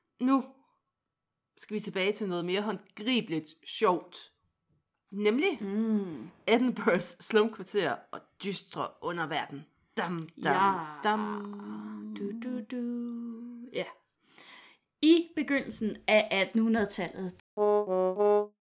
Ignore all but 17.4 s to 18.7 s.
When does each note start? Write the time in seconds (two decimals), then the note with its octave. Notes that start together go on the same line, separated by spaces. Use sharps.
17.57 G#3
17.88 F#3
18.17 G#3